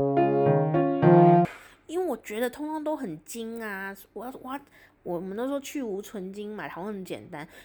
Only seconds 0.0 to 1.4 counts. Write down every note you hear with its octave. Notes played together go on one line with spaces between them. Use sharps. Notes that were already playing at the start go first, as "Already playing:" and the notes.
Already playing: C#3
G#3 F4
D#3
C#4 F4
D#3 F3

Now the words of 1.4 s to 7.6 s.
因为我觉得通通都很精啊，我要我我们都说去芜存精嘛，好像很简单。